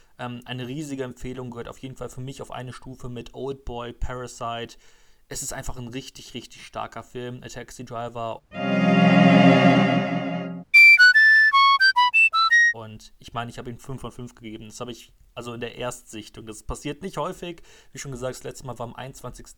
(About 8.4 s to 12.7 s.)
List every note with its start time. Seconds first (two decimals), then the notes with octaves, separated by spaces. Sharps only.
8.56 C3 F3 G3 C#4 D#5 F5
10.74 D7
10.99 F#6
11.14 A6
11.53 C#6
11.80 G6
11.96 B5
12.14 E7
12.33 E6
12.51 A#6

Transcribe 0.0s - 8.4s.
Ähm, eine riesige Empfehlung gehört auf jeden Fall für mich auf eine Stufe mit Old Boy, Parasite. Es ist einfach ein richtig, richtig starker Film, A Taxi Driver.